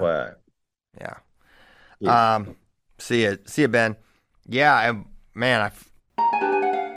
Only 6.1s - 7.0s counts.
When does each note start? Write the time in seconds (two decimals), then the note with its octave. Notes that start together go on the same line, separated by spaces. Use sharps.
6.18 A#5
6.33 G#5
6.41 D4 G4 B4 A5
6.52 G#5
6.62 F#5
6.73 F5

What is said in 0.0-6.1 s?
FYI. Yeah. Yeah. Um, see you, see you, Ben. Yeah, I, man, I,